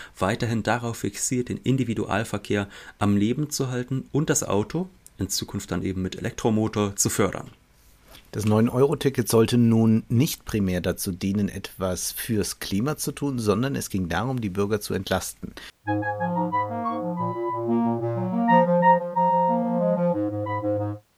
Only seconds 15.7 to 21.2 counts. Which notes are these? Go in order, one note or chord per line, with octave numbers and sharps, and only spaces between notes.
G#2 G#5
G#2 G#5
F3 G#5
G#2 A#5
G#2 B5
A#3
G#2 C#6
F3
A#2 B5
A#2
A#2
A#3
A#2
A#2
F#3
A#3
F3 A#5
F3
F3 A#5
F3
F3 A#5
F3
A#3
F3
G#3
F3
G#2
G#2
G#2 B5
G#2
G#2